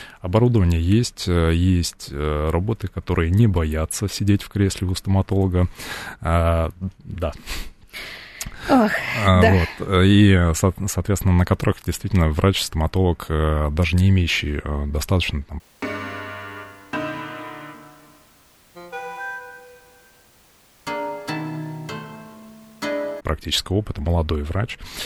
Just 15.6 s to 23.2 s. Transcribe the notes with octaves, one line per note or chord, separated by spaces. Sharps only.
G2 G#3 D4 C#7
A#2 D3 D#4 B5 G6 E7
F3
B4 G5
G6
A#3 D4 G#4
B2 D#3 E4 A5
A3 C5
D4 E4 G#4 B4 D#5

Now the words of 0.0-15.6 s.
Оборудование есть, есть роботы, которые не боятся сидеть в кресле у стоматолога. Да. Ох, А, да. Вот, и, со- соответственно, на которых действительно врач-стоматолог, э, даже не имеющий э, достаточно там,